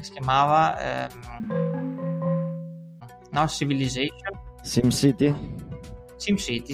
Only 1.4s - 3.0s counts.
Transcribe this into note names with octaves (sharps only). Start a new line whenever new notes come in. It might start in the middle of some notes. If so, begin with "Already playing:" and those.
Already playing: A3
E3 B4
C4
E3
E3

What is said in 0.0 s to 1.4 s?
si chiamava? Eh,